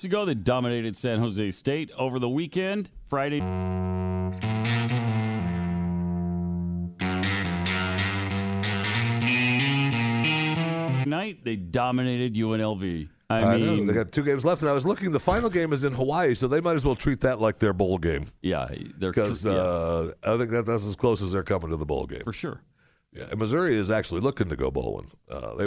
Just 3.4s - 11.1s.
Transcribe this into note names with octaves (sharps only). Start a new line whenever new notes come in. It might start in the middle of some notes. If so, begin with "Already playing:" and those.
Already playing: F#2
A2
A#2
B2
A#2
A2
F2
F#2
G2
F2
F#2
G2
G2
G#2
G2
G#2
A#2
A#2
B2
C#3
A#2
D#3
E3
C3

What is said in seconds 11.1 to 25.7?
night, they dominated UNLV. I, I know. mean, they got two games left, and I was looking. The final game is in Hawaii, so they might as well treat that like their bowl game. Yeah, they're because yeah. uh, I think that that's as close as they're coming to the bowl game for sure. Yeah, and Missouri is actually looking to go bowling. Uh, they